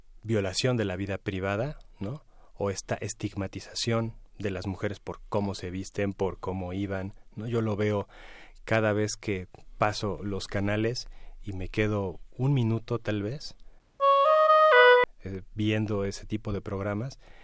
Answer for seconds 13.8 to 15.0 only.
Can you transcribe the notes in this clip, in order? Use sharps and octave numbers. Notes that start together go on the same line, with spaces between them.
C#5
D#5
D#5
B4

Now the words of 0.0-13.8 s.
violación de la vida privada, ¿no? O esta estigmatización de las mujeres por cómo se visten, por cómo iban, ¿no? Yo lo veo cada vez que paso los canales y me quedo un minuto tal vez